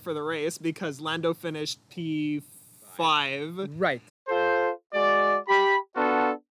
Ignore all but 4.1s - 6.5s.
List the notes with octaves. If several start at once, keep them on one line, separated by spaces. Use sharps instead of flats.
F4 A4 C5
G#3 F#4 D5
G4 B5
B3 D4 F4 F#4 A4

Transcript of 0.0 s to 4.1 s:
for the race because Lando finished P five, Right.